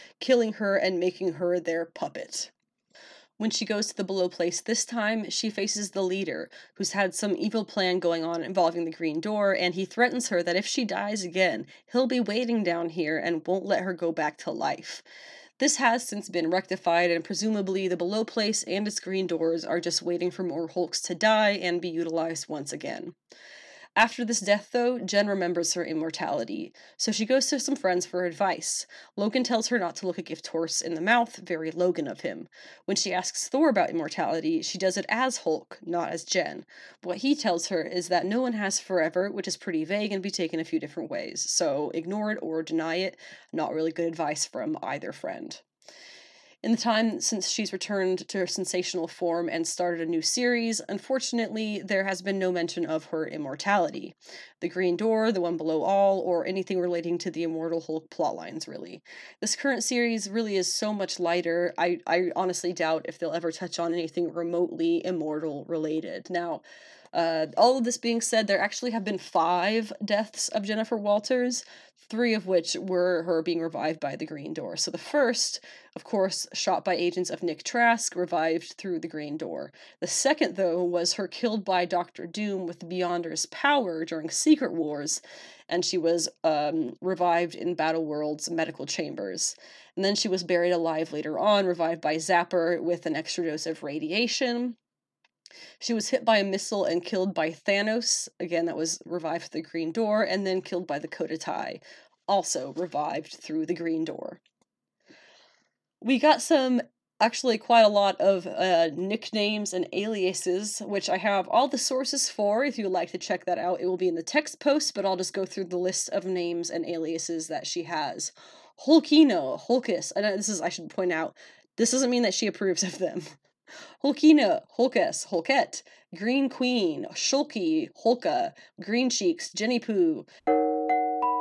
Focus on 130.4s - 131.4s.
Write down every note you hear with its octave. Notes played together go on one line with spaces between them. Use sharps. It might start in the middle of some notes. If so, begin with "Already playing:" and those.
D#4 A#4 C#5 F#5
F#5
B5